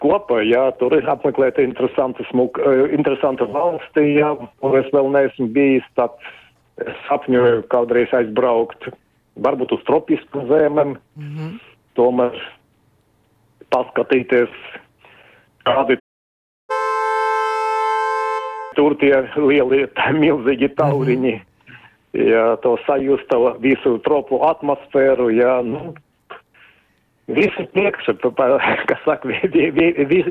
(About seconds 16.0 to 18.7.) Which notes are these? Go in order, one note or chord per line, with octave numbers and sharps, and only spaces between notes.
A4 C5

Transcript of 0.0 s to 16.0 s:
kopā, jā, tur ir apmeklēt interesantu, smuk, eh, interesantu valsti, jā, un es vēl neesmu bijis, tad sapņoju kādreiz aizbraukt, varbūt uz tropisku zemēm, mm -hmm. tomēr paskatīties, kādi